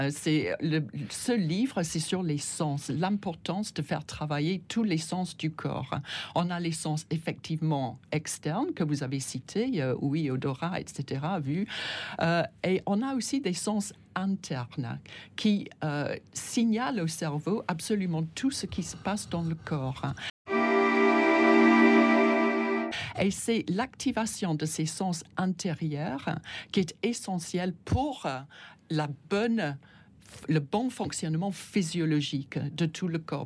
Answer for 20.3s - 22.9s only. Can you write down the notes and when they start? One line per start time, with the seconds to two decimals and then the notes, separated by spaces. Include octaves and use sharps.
20.48 A#3 D4 E4 G4